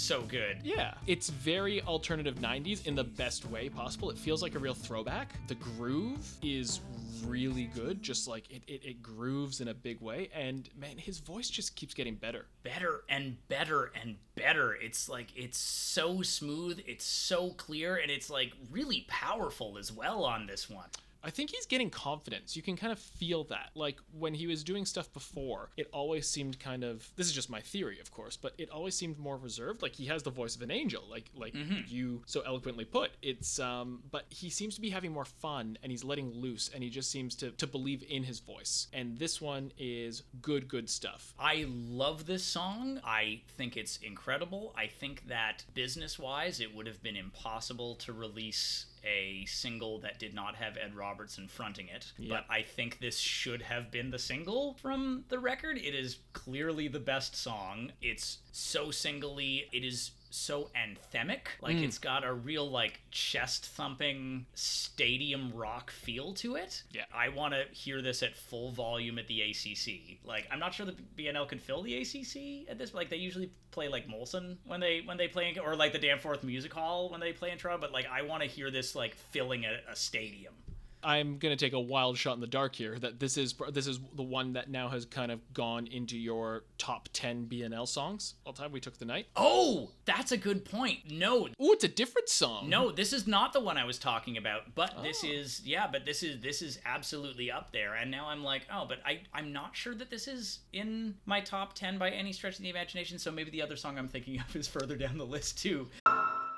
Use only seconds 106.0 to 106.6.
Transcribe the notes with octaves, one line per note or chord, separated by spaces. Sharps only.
E6